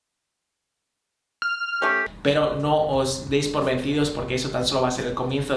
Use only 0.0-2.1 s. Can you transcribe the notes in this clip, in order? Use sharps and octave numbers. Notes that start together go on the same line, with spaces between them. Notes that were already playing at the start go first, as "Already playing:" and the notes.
F6
A3 C#4 G4